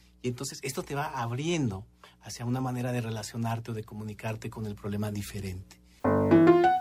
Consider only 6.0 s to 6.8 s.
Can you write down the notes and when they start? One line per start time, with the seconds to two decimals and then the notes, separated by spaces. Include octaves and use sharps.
6.04 G1
6.31 E3
6.47 F4
6.64 F#5